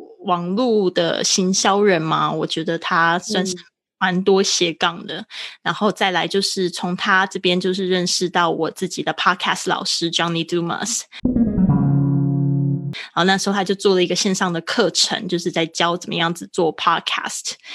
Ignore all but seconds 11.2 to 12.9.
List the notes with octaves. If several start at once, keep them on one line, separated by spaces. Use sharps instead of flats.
B3
A#3
G#3
F#3
C#3 F3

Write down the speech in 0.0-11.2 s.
网络的行销人嘛，我觉得他算是。蛮多斜杠的，然后再来就是从他这边就是认识到我自己的 podcast 老师 Johnny Dumas，